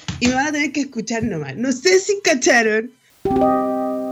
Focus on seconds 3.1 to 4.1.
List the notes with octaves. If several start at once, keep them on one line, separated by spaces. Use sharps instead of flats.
G4
C4
G4
D#5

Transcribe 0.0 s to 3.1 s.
Y me van a tener que escuchar nomás. No sé si cacharon